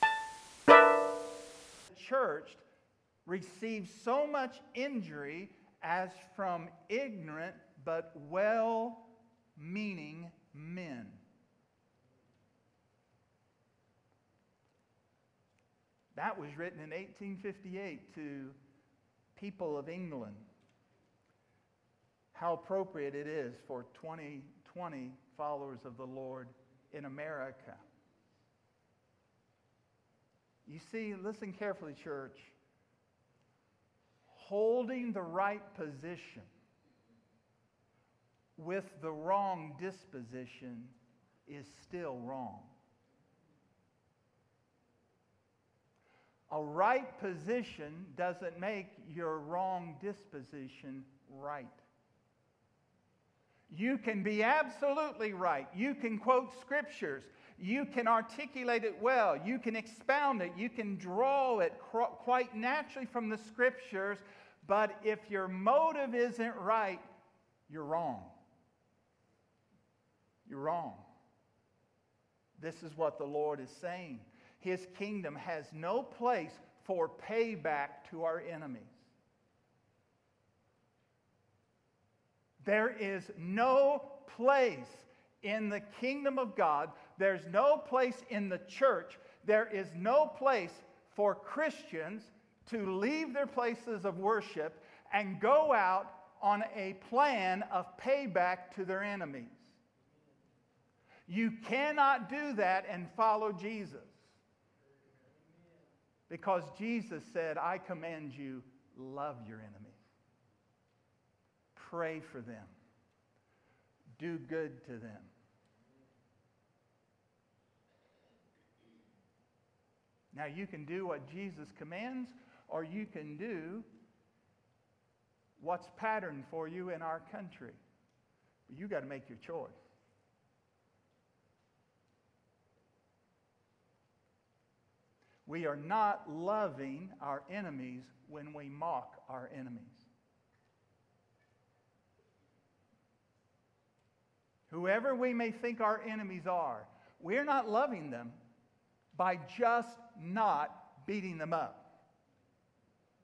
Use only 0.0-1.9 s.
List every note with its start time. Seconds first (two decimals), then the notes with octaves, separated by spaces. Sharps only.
0.03 A5
0.68 D4 A#4 B4 D5 E5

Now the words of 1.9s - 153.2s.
church received so much injury as from ignorant but well meaning men. That was written in 1858 to people of England. How appropriate it is for 2020 followers of the Lord in America. You see, listen carefully, church. Holding the right position with the wrong disposition is still wrong. A right position doesn't make your wrong disposition right. You can be absolutely right. You can quote scriptures. You can articulate it well. You can expound it. You can draw it quite naturally from the scriptures. But if your motive isn't right, you're wrong. You're wrong. This is what the Lord is saying. His kingdom has no place for payback to our enemies. There is no place in the kingdom of God, there's no place in the church, there is no place for Christians to leave their places of worship and go out on a plan of payback to their enemies. You cannot do that and follow Jesus. Because Jesus said, I command you, love your enemies. Pray for them. Do good to them. Now, you can do what Jesus commands, or you can do what's patterned for you in our country. But you got to make your choice. We are not loving our enemies when we mock our enemies. Whoever we may think our enemies are, we're not loving them by just not beating them up.